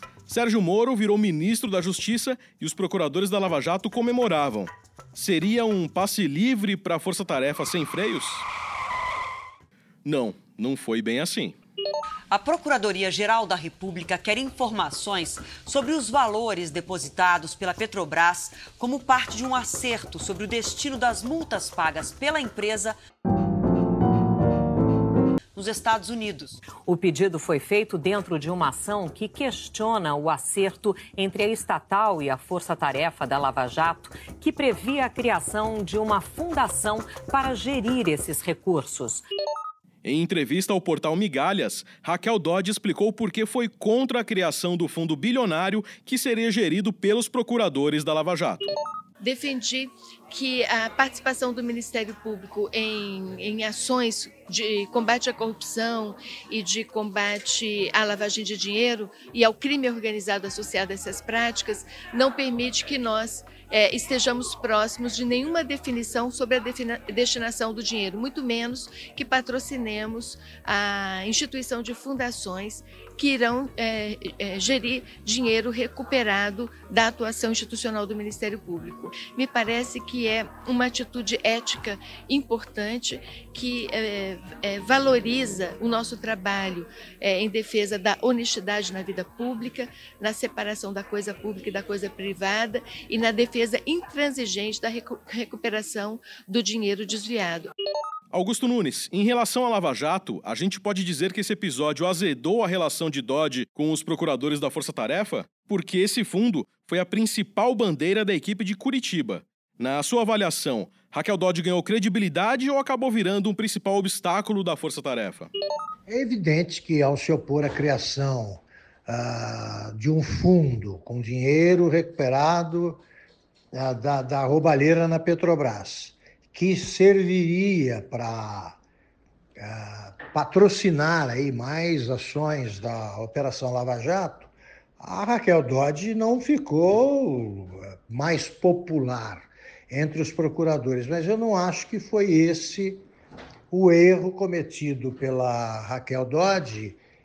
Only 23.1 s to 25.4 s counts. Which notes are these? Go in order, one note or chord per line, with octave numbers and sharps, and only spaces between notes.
A1 G2 F#3 G5
A#1 A#2 F#3 A3 C4
A#1 A2 F#3 A#3 F#5
D#2 D#3 F#3 A#3 D5
A1 A2 A3 C4
D#3 F#3 C4 A#4